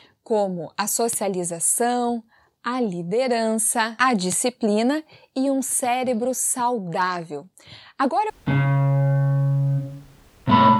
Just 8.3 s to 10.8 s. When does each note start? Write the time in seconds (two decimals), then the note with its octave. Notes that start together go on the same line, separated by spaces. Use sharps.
8.48 C#3
10.47 C3 A3 B5